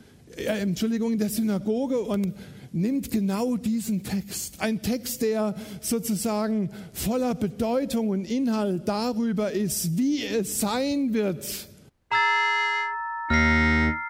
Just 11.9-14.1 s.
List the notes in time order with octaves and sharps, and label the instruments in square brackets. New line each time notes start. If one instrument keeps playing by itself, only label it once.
[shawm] G#4 [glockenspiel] A#5 E6 A6
[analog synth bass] D#2 [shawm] D#4 [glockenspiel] F6 C7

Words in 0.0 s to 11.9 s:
äh, Entschuldigung, in der Synagoge und nimmt genau diesen Text. Ein Text, der sozusagen voller Bedeutung und Inhalt darüber ist, wie es sein wird,